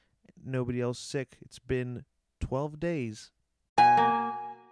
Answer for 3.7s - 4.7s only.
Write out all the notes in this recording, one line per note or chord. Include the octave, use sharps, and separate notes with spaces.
B2 G#5
A#3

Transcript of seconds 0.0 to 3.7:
Nobody else sick. It's been 12 days